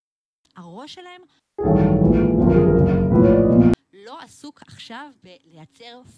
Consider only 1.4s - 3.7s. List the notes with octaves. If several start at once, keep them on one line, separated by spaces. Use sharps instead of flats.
G#4
A1 G2 D#3 F#3 A4
A#1 G#2 E3
G#1 F#2 D3 F3 C5
A#4
G#4
A#4
F#1 F#2 C#3
A#1 A2 F3 B4
C#5
D5
D#5
B1 A#2 F3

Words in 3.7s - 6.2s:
לא עסוק עכשיו בלייצר